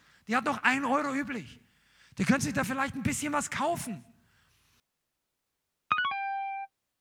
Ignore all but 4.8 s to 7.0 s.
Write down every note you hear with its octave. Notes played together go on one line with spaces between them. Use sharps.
D#6
F#6
C#6
G5